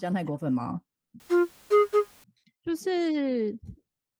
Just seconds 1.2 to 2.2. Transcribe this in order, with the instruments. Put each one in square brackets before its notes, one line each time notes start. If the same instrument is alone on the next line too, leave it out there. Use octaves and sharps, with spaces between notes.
[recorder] F4
G#4
G#4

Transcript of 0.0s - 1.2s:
这样太过分吗？